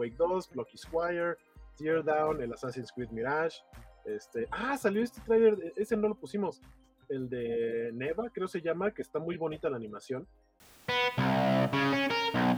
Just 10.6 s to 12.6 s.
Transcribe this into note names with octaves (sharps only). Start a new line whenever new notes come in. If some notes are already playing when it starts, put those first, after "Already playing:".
B3
C2
C#3
C#4
A#4
B1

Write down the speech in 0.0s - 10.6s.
Wake 2, Blocky Squire, Teardown, el Assassin's Creed Mirage, Este, ah, salió este trailer, ese no lo pusimos. El de Neva, creo se llama, que está muy bonita la animación.